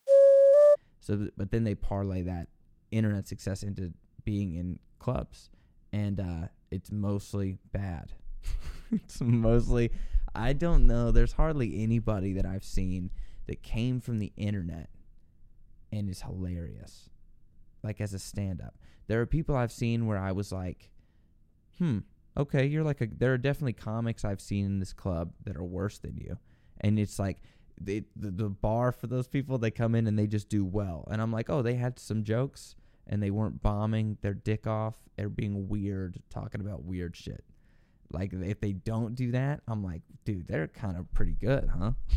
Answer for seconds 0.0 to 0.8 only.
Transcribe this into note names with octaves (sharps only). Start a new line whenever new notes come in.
C#5
D5